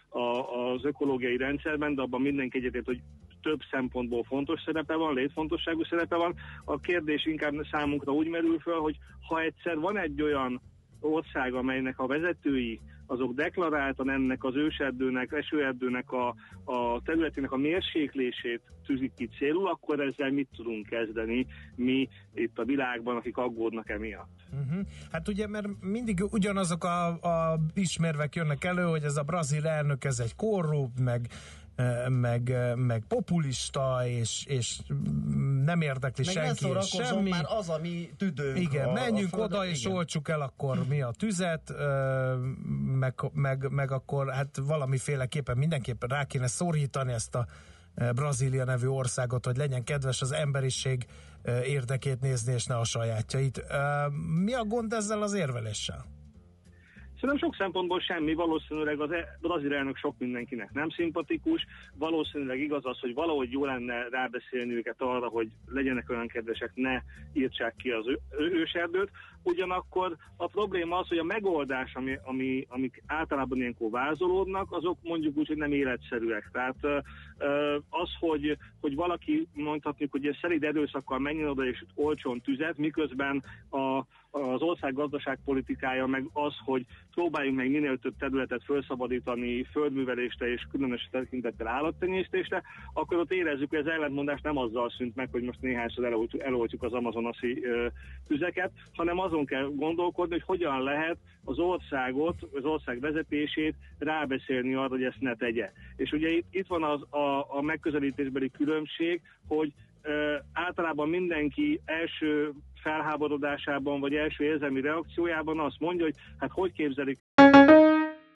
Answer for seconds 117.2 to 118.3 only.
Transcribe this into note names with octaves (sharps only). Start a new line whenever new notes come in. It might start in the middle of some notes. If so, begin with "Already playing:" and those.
C#4
C#4
D#4